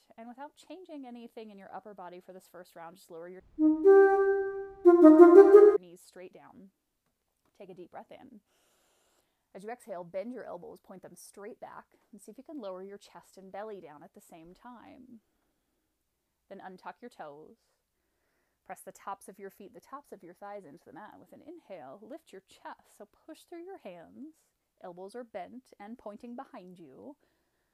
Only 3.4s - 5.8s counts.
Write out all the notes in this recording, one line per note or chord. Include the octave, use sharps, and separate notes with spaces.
D#4
G4
F4
D#4
F4
G4
G#4